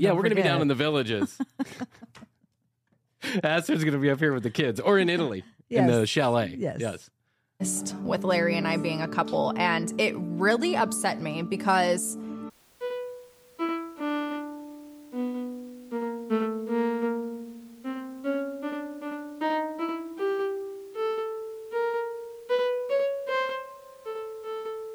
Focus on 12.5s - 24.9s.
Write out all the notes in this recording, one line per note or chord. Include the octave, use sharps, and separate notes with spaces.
B4
E4
D4
B3
A#3
A3
A#3
C4
C#4
D4
D4
D#4
E4
G4
A4
A#4
B4
C#5
C5
A4
A4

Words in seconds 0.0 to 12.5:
yeah, we're going to be down in the villages. Astrid's going to be up here with the kids or in Italy in the chalet. Yes. Yes. with Larry and I being a couple, and it really upset me because